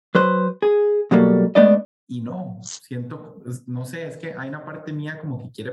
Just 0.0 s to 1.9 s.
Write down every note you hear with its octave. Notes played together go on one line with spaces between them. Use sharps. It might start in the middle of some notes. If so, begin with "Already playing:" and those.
F#3 B4 C5
G#4
B2 F#3 G3 A#3 A4
G#3 A3 B3 D4 D5 D#5